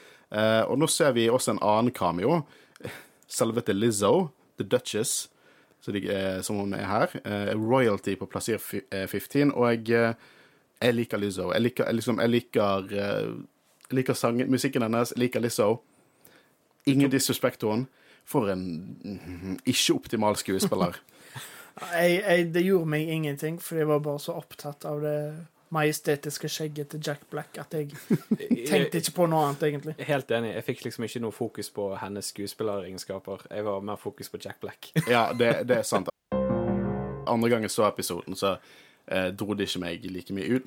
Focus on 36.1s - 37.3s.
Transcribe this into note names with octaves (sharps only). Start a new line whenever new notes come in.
C2 C5
A#2
C2
C#3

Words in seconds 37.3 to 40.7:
Andre gang jeg så episoden, så eh, dro det ikke meg like mye ut.